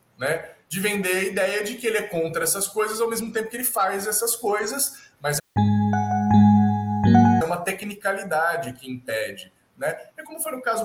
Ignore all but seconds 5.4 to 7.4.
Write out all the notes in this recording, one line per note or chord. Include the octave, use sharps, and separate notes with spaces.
G#2 G#3 G#5
F#5
F#5
G#2 G#3 G#5
G#2 F#3 A#3 G#5
F#5
G#5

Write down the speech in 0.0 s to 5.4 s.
né, de vender a ideia de que ele é contra essas coisas ao mesmo tempo que ele faz essas coisas, mas